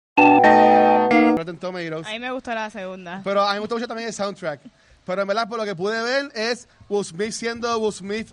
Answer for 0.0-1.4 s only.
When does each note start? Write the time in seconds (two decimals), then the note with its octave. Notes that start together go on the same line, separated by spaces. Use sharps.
0.18 B2 D4 G5 A5
0.44 A3 D#4 D#5 A5
1.11 A#3 D#4 F5